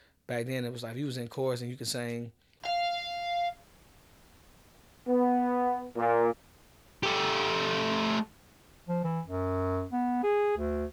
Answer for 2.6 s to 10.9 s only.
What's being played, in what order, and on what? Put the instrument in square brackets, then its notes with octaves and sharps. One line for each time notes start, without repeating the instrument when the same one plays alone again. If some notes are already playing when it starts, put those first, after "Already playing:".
[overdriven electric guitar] F5
[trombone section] B3
A#2
[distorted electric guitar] A3 G4
[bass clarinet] F3
E3
F#2
B3
G#4
D2